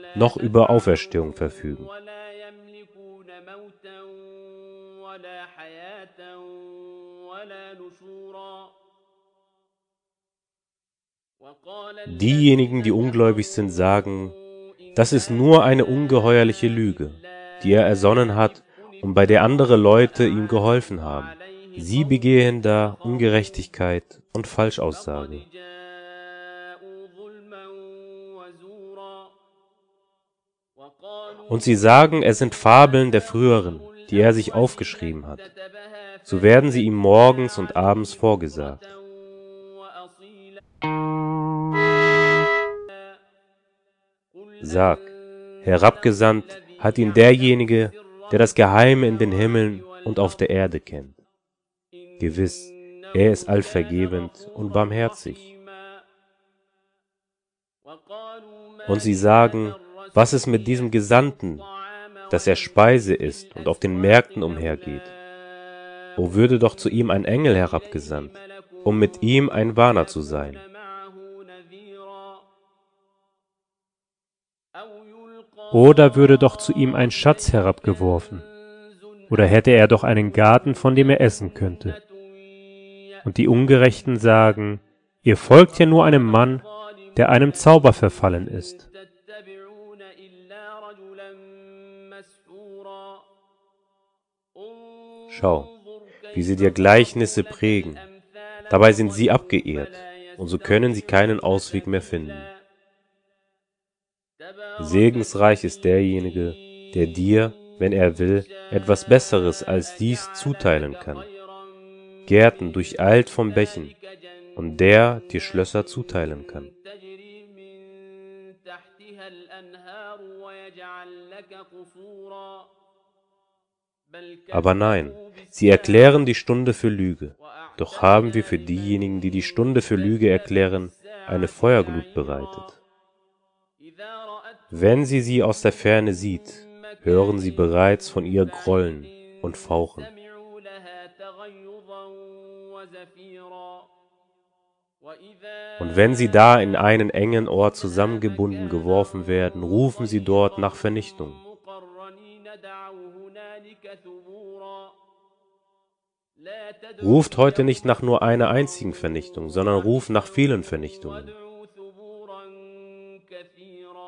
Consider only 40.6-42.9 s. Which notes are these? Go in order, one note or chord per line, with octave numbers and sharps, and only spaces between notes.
D#3
G#4 E5 B5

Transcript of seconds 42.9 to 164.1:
Sag, herabgesandt hat ihn derjenige, der das Geheime in den Himmeln und auf der Erde kennt. Gewiss, er ist allvergebend und barmherzig. Und sie sagen, was ist mit diesem Gesandten, dass er Speise isst und auf den Märkten umhergeht? O würde doch zu ihm ein Engel herabgesandt, um mit ihm ein Warner zu sein. Oder würde doch zu ihm ein Schatz herabgeworfen? Oder hätte er doch einen Garten, von dem er essen könnte? Und die Ungerechten sagen, ihr folgt ja nur einem Mann, der einem Zauber verfallen ist. Schau, wie sie dir Gleichnisse prägen. Dabei sind sie abgeehrt, und so können sie keinen Ausweg mehr finden. Segensreich ist derjenige, der dir, wenn er will, etwas Besseres als dies zuteilen kann. Gärten durcheilt von Bächen, und der dir Schlösser zuteilen kann. Aber nein, sie erklären die Stunde für Lüge, doch haben wir für diejenigen, die die Stunde für Lüge erklären, eine Feuerglut bereitet. Wenn sie sie aus der Ferne sieht, hören sie bereits von ihr Grollen und Fauchen. Und wenn sie da in einen engen Ort zusammengebunden geworfen werden, rufen sie dort nach Vernichtung. Ruft heute nicht nach nur einer einzigen Vernichtung, sondern ruft nach vielen Vernichtungen.